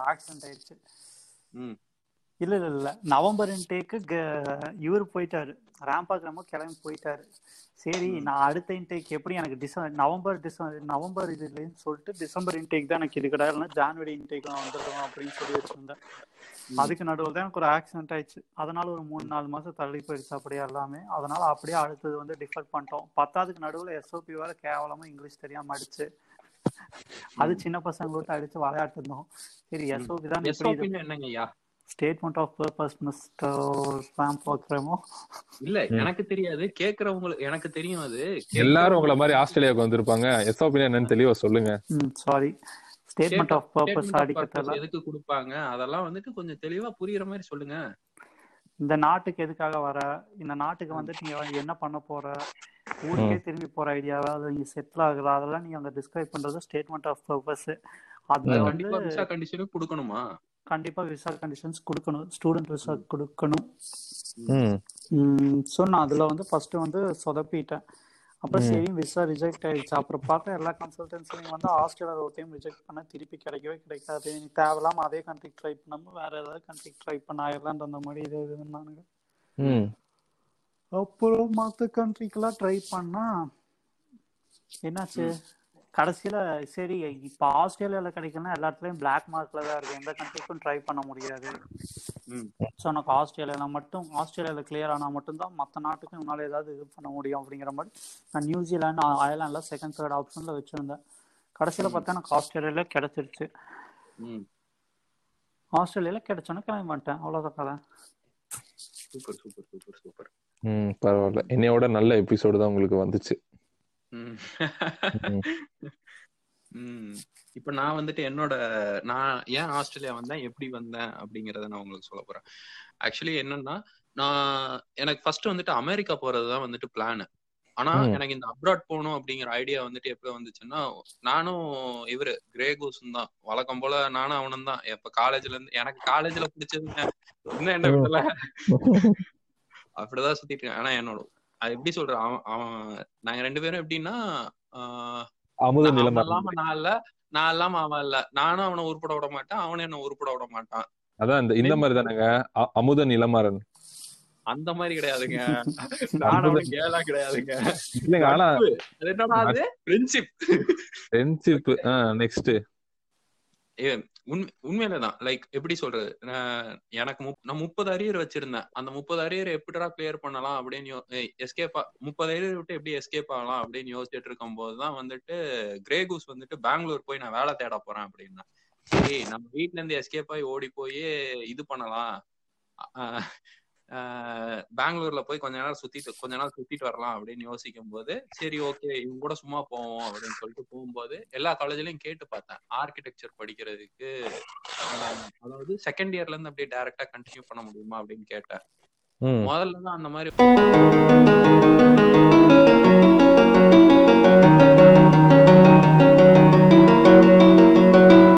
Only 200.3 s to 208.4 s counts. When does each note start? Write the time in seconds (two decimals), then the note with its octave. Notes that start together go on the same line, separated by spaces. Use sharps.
200.39 B3
200.57 G#3
200.74 D#3
200.92 D#3
201.09 B3
201.27 G#3
201.44 D#3
201.62 D#3
201.79 B3
201.97 G#3
202.14 D#3
202.32 E4
202.50 C#4
202.67 A#3
202.84 F#3
203.02 E4
203.20 C#4
203.37 A#3
203.54 F#3
203.72 E4
203.90 C#4
204.08 A#3
204.24 F#3
204.42 D#3
204.60 C#4
204.78 F#3
204.95 D#3
205.13 D#3
205.30 C#4
205.47 F#3
205.65 D#3
205.83 D#3
206.00 C#4
206.18 F#3
206.35 D#3
206.53 F#3
206.71 E4
206.88 A#3
207.05 F#3
207.22 F#3
207.40 E4
207.58 A#3
207.76 F#3
207.94 F#3
208.10 E4